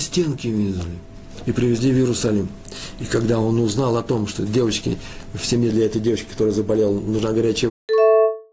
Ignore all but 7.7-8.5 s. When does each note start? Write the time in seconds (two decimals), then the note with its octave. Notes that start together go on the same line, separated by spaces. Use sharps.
7.89 A4
7.93 C#6
7.98 E5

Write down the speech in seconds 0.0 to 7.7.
стенки везли и привезли в Иерусалим. И когда он узнал о том, что девочки, в семье для этой девочки, которая заболела, нужна горячая